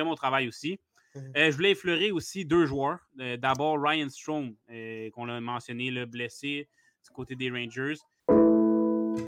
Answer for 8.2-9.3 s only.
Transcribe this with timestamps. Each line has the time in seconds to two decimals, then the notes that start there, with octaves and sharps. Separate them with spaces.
8.29 A3 E4 B4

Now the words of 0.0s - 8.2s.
bon travail aussi. Euh, je voulais effleurer aussi deux joueurs. D'abord, Ryan Strom, qu'on a mentionné, le blessé du côté des Rangers.